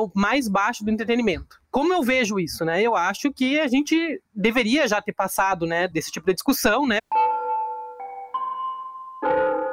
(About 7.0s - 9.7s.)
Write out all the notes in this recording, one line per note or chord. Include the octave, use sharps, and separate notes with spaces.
B4 A5
G5
C6
D#4 A4 B4 C5 G#5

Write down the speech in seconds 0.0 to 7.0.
o mais baixo do entretenimento. Como eu vejo isso, né? Eu acho que a gente deveria já ter passado, né, desse tipo de discussão, né?